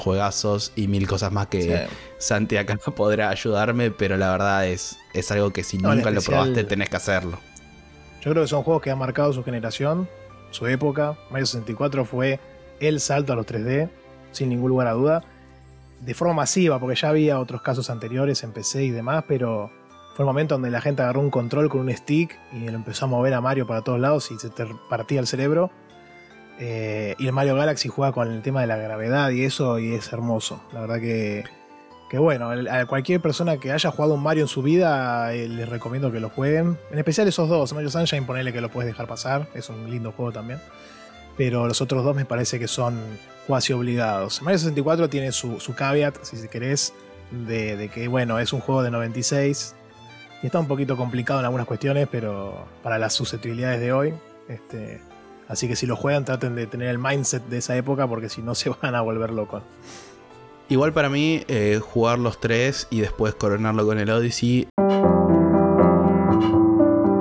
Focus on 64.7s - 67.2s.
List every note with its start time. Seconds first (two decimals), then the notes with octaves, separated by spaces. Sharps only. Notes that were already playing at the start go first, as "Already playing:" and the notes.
64.78 G3
65.03 F2
65.29 E3
65.53 G3
65.79 F2
66.04 G3
66.28 A2
66.53 A2
66.79 D4
67.04 G3